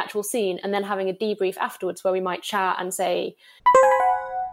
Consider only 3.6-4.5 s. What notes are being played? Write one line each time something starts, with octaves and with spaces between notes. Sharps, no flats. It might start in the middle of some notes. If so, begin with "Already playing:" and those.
B5
C5
G#5
B5
F#5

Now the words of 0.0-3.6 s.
actual scene, and then having a debrief afterwards where we might chat and say,